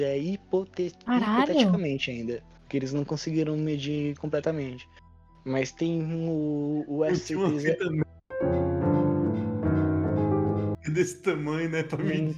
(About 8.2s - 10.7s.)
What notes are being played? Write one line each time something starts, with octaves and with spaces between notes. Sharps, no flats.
C5
F2 C#3 F3 C#5
G2 D3 F3
A2 E3
F#2 D#3
G#2 D#3 A4
G#4
G4
G#2 E3 G#4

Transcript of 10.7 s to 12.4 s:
desse tamanho, né? Pra Não medir.